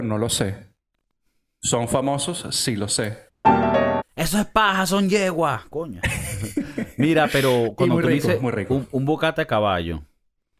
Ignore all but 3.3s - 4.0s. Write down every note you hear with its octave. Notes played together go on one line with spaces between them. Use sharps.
E2 B2 G3 A#3 G5 A5
E5
C#5 D#5